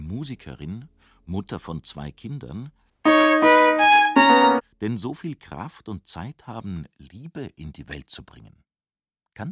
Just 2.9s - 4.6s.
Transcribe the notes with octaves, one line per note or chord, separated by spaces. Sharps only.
D#4 C#5
D#4 B4
G#5
C#4 A#5
B3
A#3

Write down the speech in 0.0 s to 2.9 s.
Musikerin, Mutter von zwei Kindern,